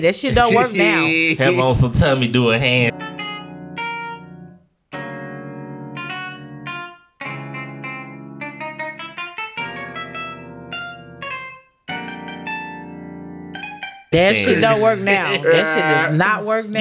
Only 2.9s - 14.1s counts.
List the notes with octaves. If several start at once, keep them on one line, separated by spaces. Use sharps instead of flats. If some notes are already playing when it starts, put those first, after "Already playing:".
Already playing: F2 D3 F#3
A4
G#4
A#4
D2 C#3 F#3 A#3
F4
F#4
F4
C#4
C#2 C#3 E3 C4
C4
C4
D4
D#4
D#4
E4
F4
A4
E2 C3 F3 A#3 A#4
C#5
E5
E5
F5
C#5
C5
F2 D3 G3 A#3 F#5
G5
G5
A5
G5
G#5
G5